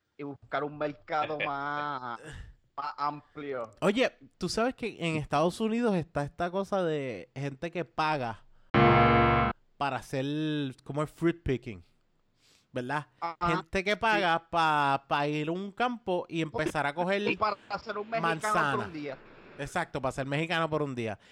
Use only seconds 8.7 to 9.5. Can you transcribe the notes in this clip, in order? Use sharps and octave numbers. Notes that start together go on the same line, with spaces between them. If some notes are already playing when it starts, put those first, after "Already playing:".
C#2 A#2